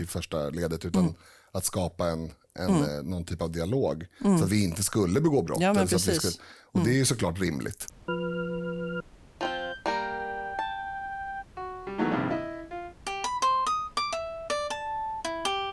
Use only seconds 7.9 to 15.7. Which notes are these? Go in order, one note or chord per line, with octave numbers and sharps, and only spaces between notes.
F3 B4 F6
F3 C4 F4 G6
G3 A#3 A#4 G5
A5
F#4
G3
D#3 E3 F#3 G#3 A3 B3
A#1 G2 C3 D#3
E4 D#5 E5
F4
G4
B5
C5
D#6
D6
E5
D5
A5
E4
G4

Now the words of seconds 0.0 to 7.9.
i första ledet, utan mm. att skapa en, en, mm. Eh, någon typ av dialog. Så att vi inte skulle begå brott. Ja, så skulle, och det är ju såklart rimligt.